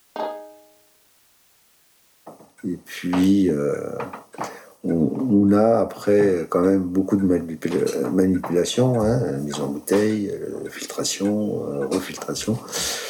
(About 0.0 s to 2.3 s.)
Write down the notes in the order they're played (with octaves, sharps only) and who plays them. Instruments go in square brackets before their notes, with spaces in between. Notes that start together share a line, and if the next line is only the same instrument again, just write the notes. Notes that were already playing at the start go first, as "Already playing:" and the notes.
[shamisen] D#4 G#4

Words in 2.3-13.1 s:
Et puis, euh, on, on a après quand même beaucoup de manipula- manipulation, hein, mise en bouteille, euh, filtration, euh, refiltration.